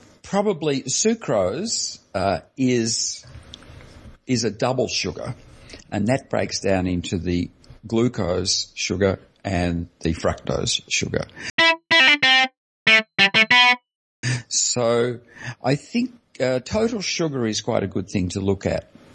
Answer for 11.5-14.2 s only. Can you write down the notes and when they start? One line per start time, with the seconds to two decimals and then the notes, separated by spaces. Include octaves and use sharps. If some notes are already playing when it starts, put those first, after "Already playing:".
11.59 E4
11.91 E4
12.00 C4
12.07 D4
12.23 C4
12.87 A3
13.19 G3
13.35 A3
13.51 B3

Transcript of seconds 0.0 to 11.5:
probably sucrose uh, is is a double sugar, and that breaks down into the glucose sugar and the fructose sugar.